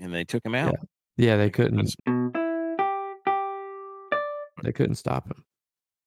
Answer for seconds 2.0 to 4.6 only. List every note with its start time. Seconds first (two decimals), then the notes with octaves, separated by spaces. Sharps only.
2.07 B2
2.35 E4
2.79 G4
3.27 G4
4.12 D5